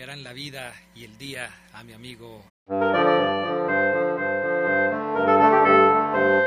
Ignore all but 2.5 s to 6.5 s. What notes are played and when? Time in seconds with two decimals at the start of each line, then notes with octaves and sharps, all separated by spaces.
2.69 G2
2.81 A#4
2.93 D3 F3 D5
3.06 D5
3.18 G2
3.43 D3 F3
3.67 G2 C5
3.92 D3 F3
4.16 G2 C5
4.41 D3 F3
4.65 G2
4.91 D3 A3
5.15 G2 A#4
5.27 A4
5.39 D3 A3 A4
5.52 G4
5.64 G2 A4
5.89 D3 A3
6.14 G2 C5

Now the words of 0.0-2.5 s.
harán la vida y el día a mi amigo